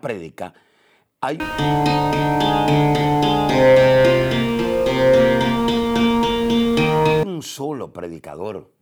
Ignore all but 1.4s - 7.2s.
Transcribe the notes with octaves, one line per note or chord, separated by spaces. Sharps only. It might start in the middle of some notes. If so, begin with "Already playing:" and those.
Already playing: D#4
D3
D#4
D3
G#3
D3
D3
G#3
C3
C3
F4
A#3
F3
C3
A#3
A#3
A#3
A#3
A#3
A#3
D#3
D#3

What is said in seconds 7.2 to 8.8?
un solo predicador